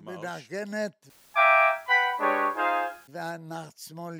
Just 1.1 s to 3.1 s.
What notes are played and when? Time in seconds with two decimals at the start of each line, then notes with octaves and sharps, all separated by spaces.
1.35 E5 F5 G5 G#5 A#5 D6
1.88 B4 F#5 G5 B5
2.19 G#3 D4 G4 B4 C#5
2.56 D#4 F4 G#4 C5 F5 G#5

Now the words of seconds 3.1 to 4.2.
והנח שמאל